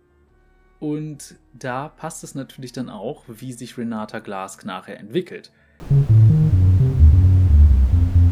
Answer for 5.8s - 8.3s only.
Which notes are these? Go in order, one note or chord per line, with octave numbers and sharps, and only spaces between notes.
C#3
A2
D#3
F#2
C3
D#2
F#2
D2
C2
F2
F2